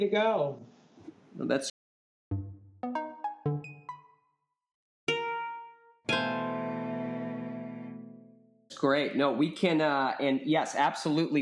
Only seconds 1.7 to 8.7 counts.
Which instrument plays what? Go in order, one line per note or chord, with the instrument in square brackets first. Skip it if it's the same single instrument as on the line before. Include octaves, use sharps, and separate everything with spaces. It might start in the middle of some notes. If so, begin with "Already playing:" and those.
[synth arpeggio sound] G2
B3
D#4
G#5
D3
D#7
B5
[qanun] A#4
[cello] B2 E3 [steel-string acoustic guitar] A3 [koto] C5 F5 [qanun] G#5